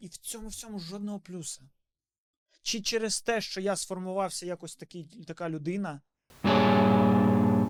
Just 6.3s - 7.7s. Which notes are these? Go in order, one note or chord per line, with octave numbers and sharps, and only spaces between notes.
G2 A#2 G3 D4 G#4 C#5